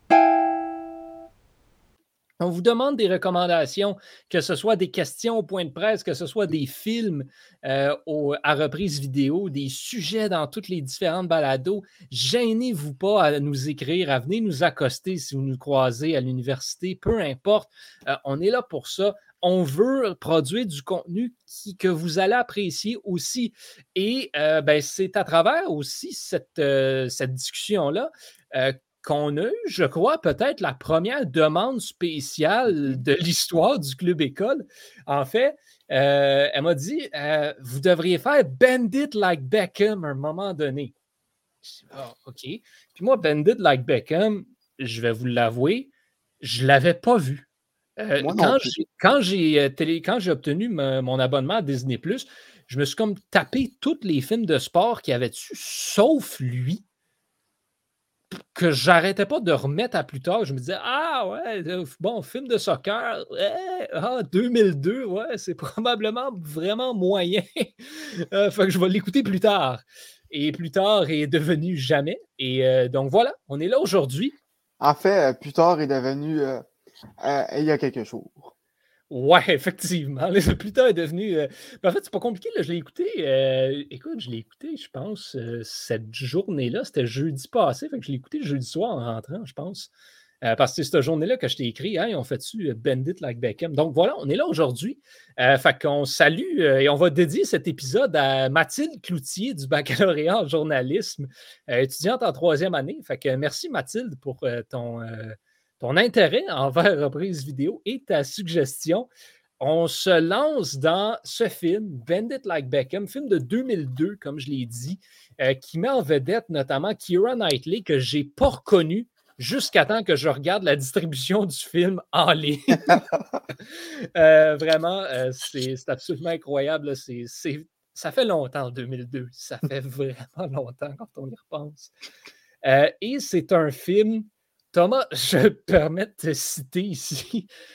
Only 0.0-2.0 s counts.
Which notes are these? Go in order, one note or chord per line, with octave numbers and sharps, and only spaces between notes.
E4 F5 G5 G#5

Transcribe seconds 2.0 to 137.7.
on vous demande des recommandations, que ce soit des questions au point de presse, que ce soit des films euh, à reprise vidéo, des sujets dans toutes les différentes balados. Gênez-vous pas à nous écrire, à venir nous accoster si vous nous croisez à l'université, peu importe. Euh, on est là pour ça. On veut produire du contenu que vous allez apprécier aussi. Et euh, ben, c'est à travers aussi cette, cette discussion-là qu'on a eu, je crois, peut-être la première demande spéciale de l'histoire du club école. En fait, euh, elle m'a dit euh, Vous devriez faire Bandit like Beckham à un moment donné. Ah, OK. Puis moi, Bandit like Beckham, je vais vous l'avouer, je ne l'avais pas vu. Euh, quand j'ai obtenu mon abonnement à Disney, je me suis comme tapé tous les films de sport qu'il y avait dessus, sauf lui que j'arrêtais pas de remettre à plus tard. Je me disais, ah ouais, bon, film de soccer, ah, 2002, ouais, c'est probablement vraiment moyen. euh, fait que je vais l'écouter plus tard. Et plus tard est devenu jamais. Et euh, donc voilà, on est là aujourd'hui. En fait, euh, plus tard est devenu il y a quelques jours. Ouais, effectivement. Le plus tard est devenu. Euh, en fait, c'est pas compliqué. Là. Je l'ai écouté. Euh, écoute, je l'ai écouté, je pense, euh, cette journée-là. C'était jeudi passé. Fait que je l'ai écouté jeudi soir en rentrant, je pense. parce que c'est cette journée-là que je t'ai écrit. Hein, on fait dessus Bandit like Beckham? Donc voilà, on est là aujourd'hui. fait qu'on salue et on va dédier cet épisode à Mathilde Cloutier du baccalauréat en journalisme, étudiante en troisième année. Fait que merci Mathilde pour ton ton intérêt envers reprise vidéo et ta suggestion. On se lance dans ce film, Bandit Like Beckham, film de 2002, comme je l'ai dit, euh, qui met en vedette notamment Kira Knightley, que je n'ai pas reconnu jusqu'à temps que je regarde la distribution du film en ligne. Euh, vraiment, euh, c'est absolument incroyable. ça fait longtemps, 2002. Ça fait vraiment longtemps quand on y repense. et c'est un film Thomas, je me permets de te citer ici,